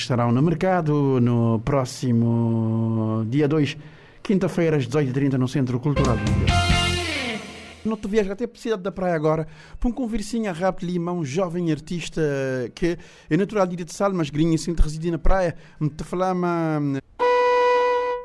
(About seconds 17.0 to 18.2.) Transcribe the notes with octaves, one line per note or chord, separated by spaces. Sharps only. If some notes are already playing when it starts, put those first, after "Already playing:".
B4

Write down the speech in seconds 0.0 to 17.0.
estarão no mercado no próximo dia 2, quinta-feira, às 18h30, no Centro Cultural do Mundial. Não te viajas até a cidade da praia agora para um conversinha rápido Lima, um jovem artista que é natural de Sal, mas grinha assim, reside na praia. Me te falama